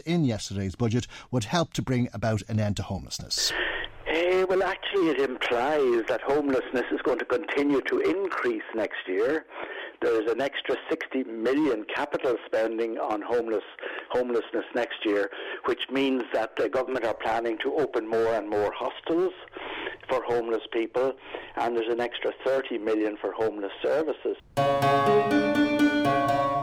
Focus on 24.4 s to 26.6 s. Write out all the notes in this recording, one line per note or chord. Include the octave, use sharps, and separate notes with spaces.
C#3
C#3
G#3
D4
D4
D4
C#3
C#3